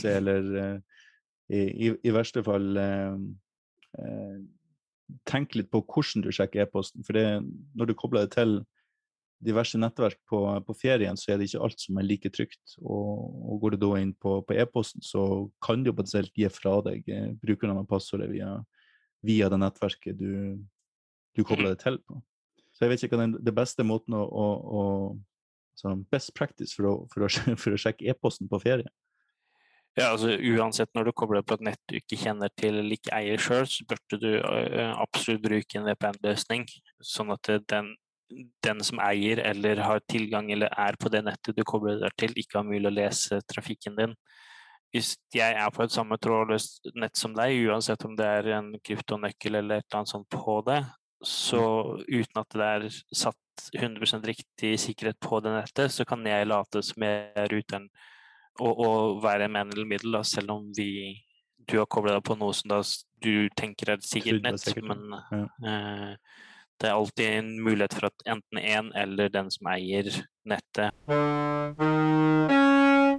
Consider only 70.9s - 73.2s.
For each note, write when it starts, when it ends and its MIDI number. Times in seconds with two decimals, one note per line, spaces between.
71.09 71.65 50
71.79 72.43 51
72.49 73.10 61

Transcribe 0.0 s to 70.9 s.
si, eller eh, i, i, verste fall eh, eh, tenke litt på hvordan du sjekker e-posten. For det, når du kobler det til diverse nettverk på, på, ferien, så er det ikke alt som er like trygt. Og, og går du da inn på, på e-posten, så kan du potensielt gi fra deg eh, brukernavn og passordet via, via, det nettverket du, du kobler det til på. Så jeg vet ikke hva den det beste måten å, å, å sånn Best practice for å, for å, for å sjekke e-posten på ferie. Ja, altså Uansett når du kobler på et nett du ikke kjenner til eller ikke eier sjøl, så burde du uh, absolutt bruke en VPN-løsning, sånn at den den som eier eller har tilgang eller er på det nettet du kobler deg til, ikke har mulig å lese trafikken din. Hvis jeg er på et samme trådløst nett som deg, uansett om det er en kryptonøkkel eller et eller annet sånt på det, så uten at det er satt 100% riktig sikkerhet på det nettet, så kan jeg late som jeg er ruteren og, og være med eller middel, da, selv om vi du har kobla deg på noe som da du tenker er sikkert nett, men ja. eh, det er alltid en mulighet for at enten en eller den som eier nettet,